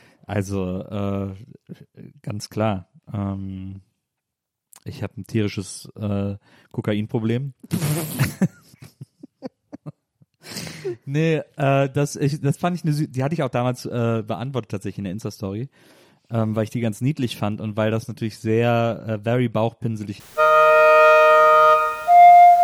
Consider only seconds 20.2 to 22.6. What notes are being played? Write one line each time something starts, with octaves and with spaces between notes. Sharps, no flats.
A#4 D#5
F5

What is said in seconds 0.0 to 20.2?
Also, äh, ganz klar. Ähm, ich habe ein tierisches äh, Kokainproblem. nee, äh, das, ich, das fand ich eine, die hatte ich auch damals äh, beantwortet tatsächlich in der Insta-Story, ähm, weil ich die ganz niedlich fand und weil das natürlich sehr äh, very bauchpinselig